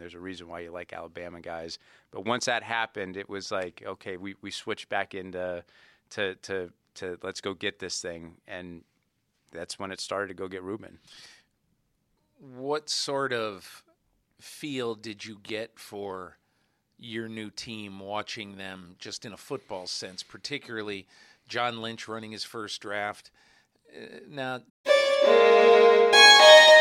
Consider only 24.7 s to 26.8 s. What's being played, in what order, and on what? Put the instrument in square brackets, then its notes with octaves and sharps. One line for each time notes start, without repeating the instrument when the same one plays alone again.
[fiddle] C#5 D5
G#3 A#3
G#5 C#6
D#5 A#5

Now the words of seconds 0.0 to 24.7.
there's a reason why you like Alabama guys. But once that happened, it was like, okay, we, we switched back into to to to let's go get this thing, and that's when it started to go get Reuben. What sort of feel did you get for your new team watching them just in a football sense, particularly John Lynch running his first draft? Uh, now,